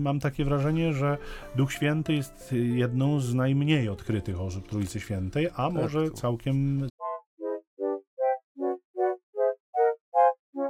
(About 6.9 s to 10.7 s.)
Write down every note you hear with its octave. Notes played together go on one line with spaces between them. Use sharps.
B4 E5 A5 C6
E4 G#4 C5 D#5
D4 G4 B4 D5
C5 E5 G5
C#4 F#4 B4 D5
F#4 B4 D5 F#5
G#4 C5 E5
A#4 D#5 F#5
C5 F5 G#5 C6
C#4 F4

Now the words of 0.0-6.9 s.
mam takie wrażenie, że Duch Święty jest jedną z najmniej odkrytych osób Trójcy Świętej, a tak, może to, całkiem